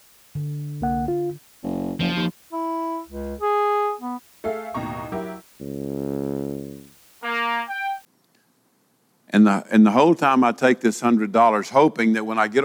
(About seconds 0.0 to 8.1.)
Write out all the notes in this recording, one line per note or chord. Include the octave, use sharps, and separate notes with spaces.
D3
C2 A#3 F#5
F4
F#1
F#1 F3
D#2
E4
C#2
G#4
B3
A3 G#4 A4 E5 F5
A1 D#2 B2 A#5 C#6
F#3 E4 G4 A#4
C#2
A#3
G5